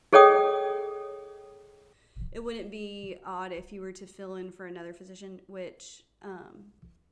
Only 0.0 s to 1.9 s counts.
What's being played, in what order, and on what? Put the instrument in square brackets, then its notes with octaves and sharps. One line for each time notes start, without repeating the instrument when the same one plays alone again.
[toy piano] G#4 A4 C#5 D#5 G5 D#6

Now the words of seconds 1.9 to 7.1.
it wouldn't be odd if you were to fill in for another physician, which um,